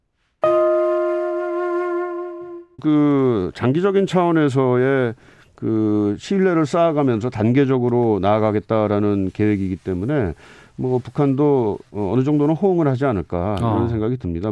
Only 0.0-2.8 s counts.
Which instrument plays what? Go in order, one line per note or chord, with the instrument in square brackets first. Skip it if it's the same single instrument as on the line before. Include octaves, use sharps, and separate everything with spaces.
[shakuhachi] F4 [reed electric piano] D#5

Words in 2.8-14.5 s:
그 장기적인 차원에서의 그 신뢰를 쌓아가면서 단계적으로 나아가겠다라는 계획이기 때문에 뭐 북한도 어, 어느 정도는 호응을 하지 않을까 이런 어. 생각이 듭니다.